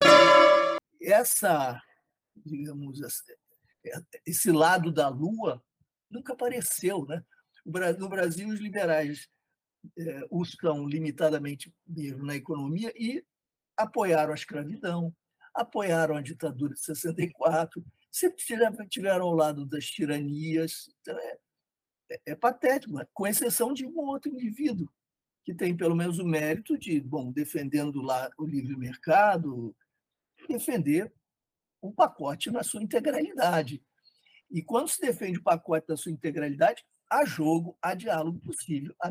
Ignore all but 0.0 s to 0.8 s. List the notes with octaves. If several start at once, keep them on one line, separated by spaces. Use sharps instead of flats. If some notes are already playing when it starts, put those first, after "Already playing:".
E4 C#5 D5